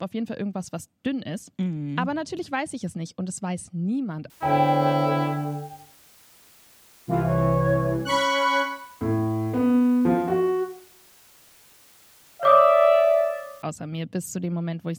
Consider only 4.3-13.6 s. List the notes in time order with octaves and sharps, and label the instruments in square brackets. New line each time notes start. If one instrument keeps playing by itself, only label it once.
[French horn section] E2 C5 C#5 [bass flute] D3 [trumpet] E4 [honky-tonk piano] G5
[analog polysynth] C2 E3 [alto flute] F4
[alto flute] C#5
[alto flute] C#4 [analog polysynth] B5 C#6 F#6
[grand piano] A2
B3
F3
F#4
[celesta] C#5 D6 D#6 [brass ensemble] D5 E5